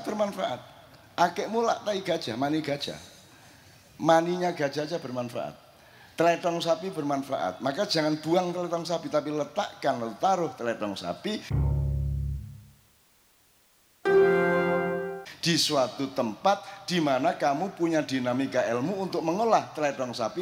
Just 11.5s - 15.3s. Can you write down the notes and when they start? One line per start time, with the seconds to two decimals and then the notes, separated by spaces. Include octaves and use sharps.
11.51 G#1 C#2
14.05 F#2 C#3 F3 G4 F5